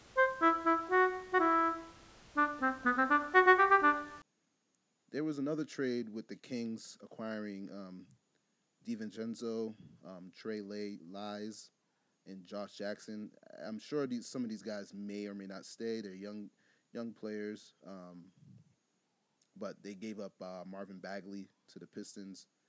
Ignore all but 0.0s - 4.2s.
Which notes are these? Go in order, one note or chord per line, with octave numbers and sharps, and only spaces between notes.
C5
E4
E4
F#4
F#4
E4
D4
C4
B3
C4
D4
F#4
F#4
G4
G4
D4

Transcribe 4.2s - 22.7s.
there was another trade with the Kings acquiring um, DiVincenzo, um, Trey Lay, Lies, and Josh Jackson. I'm sure these some of these guys may or may not stay. They're young young players, um, but they gave up uh, Marvin Bagley to the Pistons.